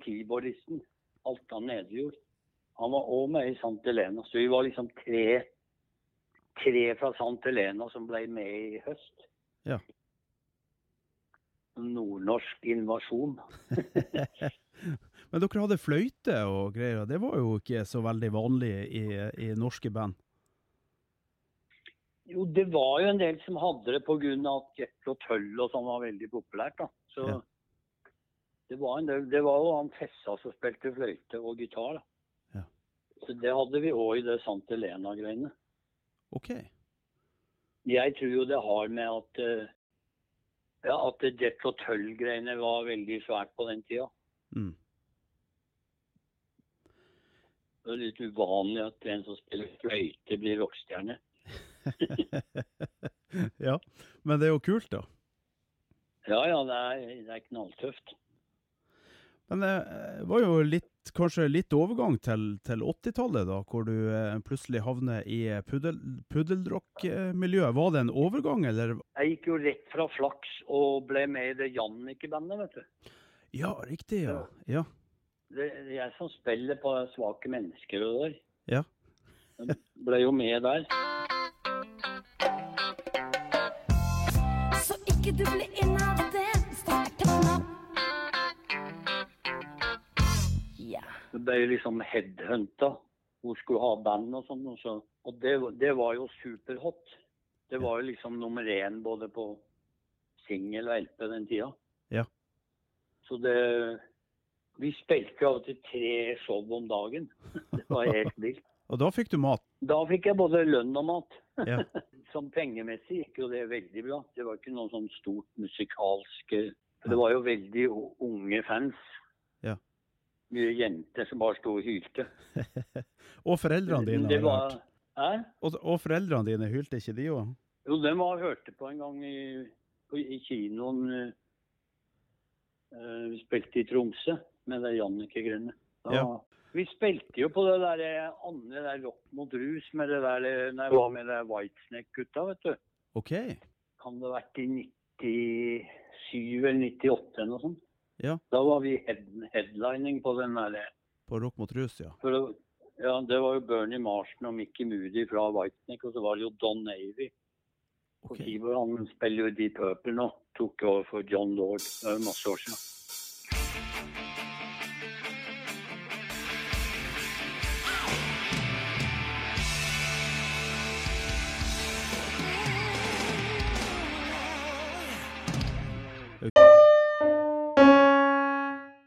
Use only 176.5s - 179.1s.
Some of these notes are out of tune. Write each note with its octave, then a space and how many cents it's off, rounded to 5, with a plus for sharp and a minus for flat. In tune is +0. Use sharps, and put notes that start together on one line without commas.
D5 +35
D4 +40
C#4 +0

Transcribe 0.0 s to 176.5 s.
keyboardisten. Altan Nedjord. Han var òg med i Sant Helena, Så vi var liksom tre, tre fra Sant Helena som ble med i høst. Ja. Nordnorsk invasjon. Men dere hadde fløyte og greier, det var jo ikke så veldig vanlig i, i norske band. Jo, det var jo en del som hadde det pga. at Jet og Tøll og sånn var veldig populært. da. Så Ja. det, var en del, det var jo han Fessa som spilte fløyte og gitar. da. Så det hadde vi òg i det Sant Helena-greiene. OK. Jeg tror jo det har med at eh, ja, at Jet og Tøll-greiene var veldig svært på den tida. Mm. Det er litt uvanlig at en som spiller fløyte, blir rockestjerne. Ja, men det er jo kult, da. Ja ja, det er, det er knalltøft. Men det var jo litt, kanskje litt overgang til, til 80-tallet, da, hvor du eh, plutselig havner i puddel, puddelrock-miljøet. Var det en overgang, eller? Jeg gikk jo rett fra flaks og ble med i det Jannicke-bandet, vet du. Ja, riktig, ja. Ja. Det er jeg som spiller på svake mennesker og der. ja. Ble jo med der. Så ikke du blir inhabitet, start opp nå. Ble liksom headhunta. Hun skulle ha band og sånn. Og, så. og det, det var jo superhot. Det var jo liksom nummer én både på singel og LP den tida. Ja. Så det Vi spilte av og til tre show om dagen. Det var helt vilt. Og da fikk du mat. Da fikk jeg både lønn og mat. Ja. Som pengemessig gikk jo det veldig bra. Det var ikke noe sånn stort musikalsk Det var jo veldig unge fans. Mye jenter som bare sto og hylte. Og foreldrene dine, Det var. Og, og foreldrene dine, hylte ikke de òg? Jo, den var hørte på en gang i, i kinoen. eh, vi spilte i Tromsø med det Jannicke Grønne. Da- Ja. Vi spilte jo på det der eh, andre der Rock mot rus med det der Nei, var med det Whitesnake-gutta, vet du. OK. Kan det ha vært i 97 eller 98 eller noe sånt. Ja. Da var vi head, headlining på den der eh, På Rock mot rus, ja. for Ja, det var jo Bernie Marston og Mickey Moody fra Whitenick, og så var det jo Don Navy. Okay. Og Keyboard, han spiller jo Deep Purple nå. Tok over for John Lord. Det er masse år siden. Det